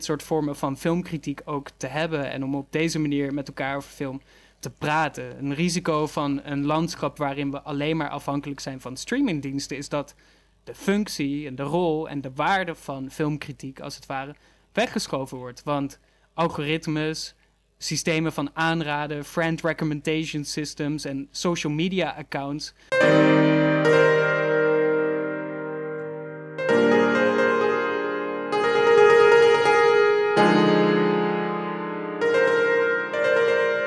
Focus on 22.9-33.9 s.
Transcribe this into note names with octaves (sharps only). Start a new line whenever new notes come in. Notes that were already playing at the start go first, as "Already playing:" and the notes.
C5
D#3 G3 C4 D#4 D5
A#4
C5
C5
A#2 G3 A#3 D4 A#4
G#4
C5
C5
G#4
G#4
A#4
G#4
A#4
G#4
A#4
G#4
A#4
G#4
A#4
G#4
D3 F3 G#3 D#4 G#4
A#4
C5
A#4
D5
C5
A#4
C5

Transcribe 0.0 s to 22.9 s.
soort vormen van filmkritiek ook te hebben. En om op deze manier met elkaar over film te praten. Een risico van een landschap waarin we alleen maar afhankelijk zijn van streamingdiensten is dat de functie en de rol en de waarde van filmkritiek als het ware weggeschoven wordt. Want algoritmes, systemen van aanraden, friend recommendation systems en social media accounts